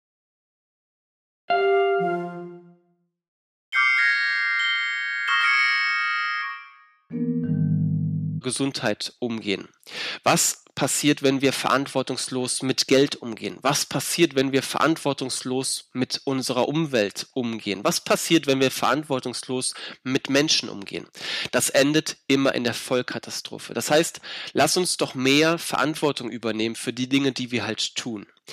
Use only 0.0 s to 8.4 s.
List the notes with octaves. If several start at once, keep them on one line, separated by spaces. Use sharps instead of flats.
G4 F5
F3
D6 F6 G6 C7 C#7 G7
F6 G#6 A#6
G7
C#6 D#6 F6 A#6 E7 G7
D#6 F6 G#6 A#6 C#7 D7
C#7
E3 F3 A#3 B3 D4 A#4
G#2 D#3 G3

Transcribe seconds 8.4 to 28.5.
Gesundheit umgehen? Was passiert, wenn wir verantwortungslos mit Geld umgehen? Was passiert, wenn wir verantwortungslos mit unserer Umwelt umgehen? Was passiert, wenn wir verantwortungslos mit Menschen umgehen? Das endet immer in der Vollkatastrophe. Das heißt, lass uns doch mehr Verantwortung übernehmen für die Dinge, die wir halt tun.